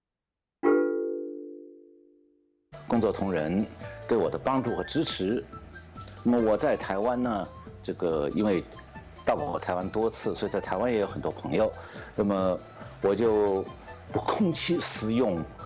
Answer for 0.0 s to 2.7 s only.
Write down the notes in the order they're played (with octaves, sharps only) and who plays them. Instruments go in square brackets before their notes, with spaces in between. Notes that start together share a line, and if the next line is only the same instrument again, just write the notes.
[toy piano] D4 F4 G4 A4 B4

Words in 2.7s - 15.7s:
工作同仁对我的帮助和支持。那么我在台湾呢，这个因为到过台湾多次，所以在台湾也有很多朋友。那么我就不 公器私用